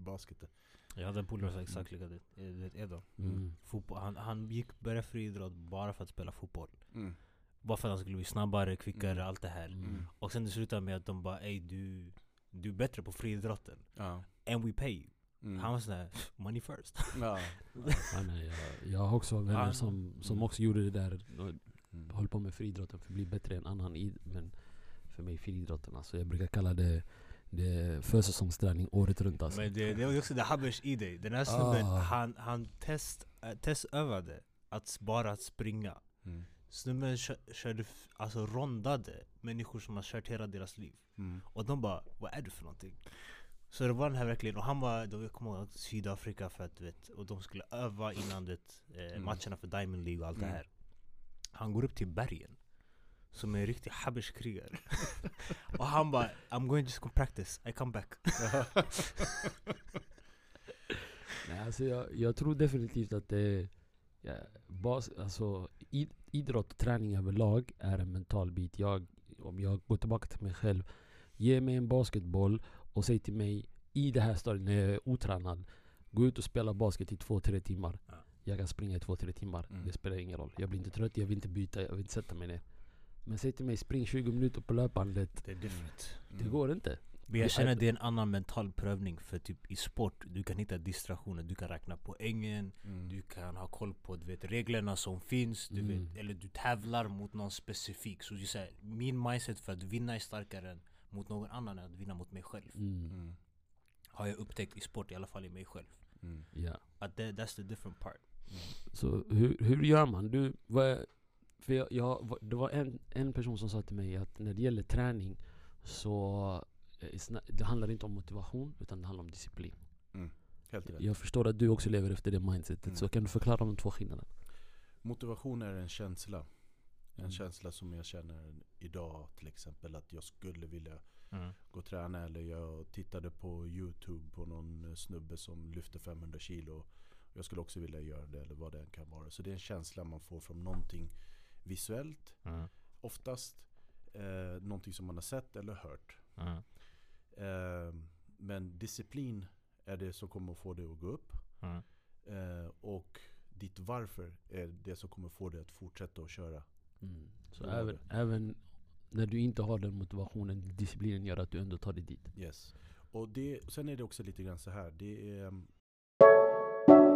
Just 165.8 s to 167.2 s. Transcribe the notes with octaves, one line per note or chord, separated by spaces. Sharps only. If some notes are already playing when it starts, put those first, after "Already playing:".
A4 C#5 E5
D4 F#4 C#5 E5